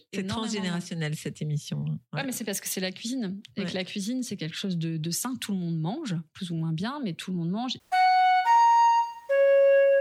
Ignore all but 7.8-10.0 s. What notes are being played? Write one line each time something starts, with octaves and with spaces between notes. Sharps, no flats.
F#5
A#5
C#5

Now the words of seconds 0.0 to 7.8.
C'est transgénérationnel cette émission. Ouais, mais c'est parce que c'est la cuisine et que la cuisine c'est quelque chose de, de sain. Tout le monde mange, plus ou moins bien, mais tout le monde mange.